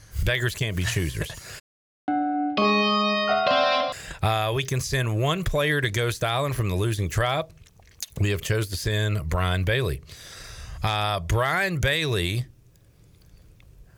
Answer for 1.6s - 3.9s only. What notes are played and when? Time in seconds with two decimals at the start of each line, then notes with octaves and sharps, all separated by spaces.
2.08 D4 F#5
2.58 G#3 G#4 D#5 C#6
3.28 E5 F#5 F6
3.47 C4 C5 D5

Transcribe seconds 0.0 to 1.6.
beggars can't be choosers.